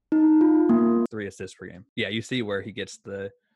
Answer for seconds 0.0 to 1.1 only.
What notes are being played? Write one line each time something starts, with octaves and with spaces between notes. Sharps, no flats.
D#4
F4
A#3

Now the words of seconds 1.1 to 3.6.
three assists per game. Yeah, you see where he gets the